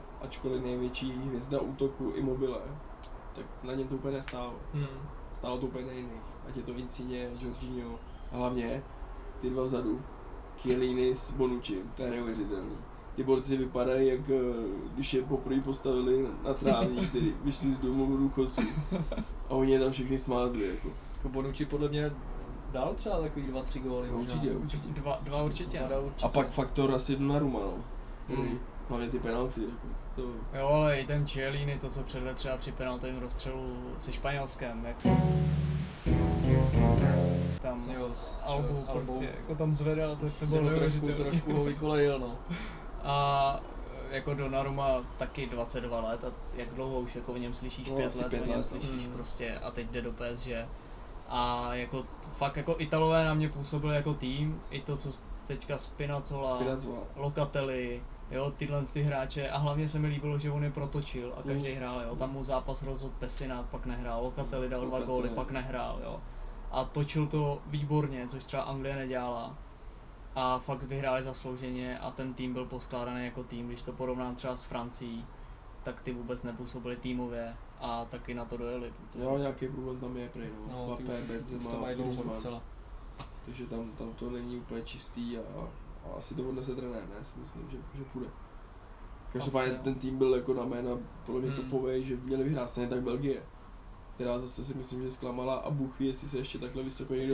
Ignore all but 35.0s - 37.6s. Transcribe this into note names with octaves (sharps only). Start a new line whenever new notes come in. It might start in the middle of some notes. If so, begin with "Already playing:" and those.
D2 E3 F#3 B3
F#1 B1 E2 B2
F1 D#2 C3
G#1 D#2 A#2
F2 C#3